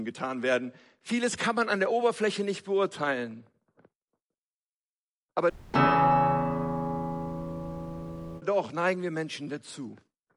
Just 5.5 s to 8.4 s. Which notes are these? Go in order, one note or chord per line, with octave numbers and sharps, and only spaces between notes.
E2 C#3 E6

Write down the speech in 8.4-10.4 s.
doch neigen wir Menschen dazu,